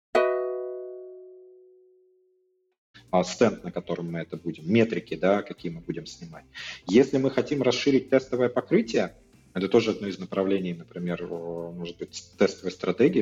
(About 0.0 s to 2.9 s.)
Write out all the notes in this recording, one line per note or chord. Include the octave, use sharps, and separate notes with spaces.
F#4 B4 D#5 E5